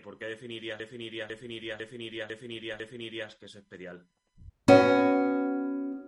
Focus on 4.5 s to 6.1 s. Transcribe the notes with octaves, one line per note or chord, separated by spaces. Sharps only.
B3 C#4 F#4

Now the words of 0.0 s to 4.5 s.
¿Por qué definirías, definirías, definirías, definirías, definirías que es especial?